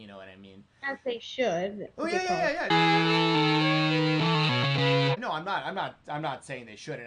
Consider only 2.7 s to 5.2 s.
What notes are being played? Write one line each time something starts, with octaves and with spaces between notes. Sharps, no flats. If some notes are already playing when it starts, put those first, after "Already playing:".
Already playing: E3 G#4
A4
D#3
C#5
B4
E3 A4
D#3
B2 C#5
C#3
C#3 B4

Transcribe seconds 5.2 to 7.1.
No, I'm not. I'm not. I'm not saying they shouldn't.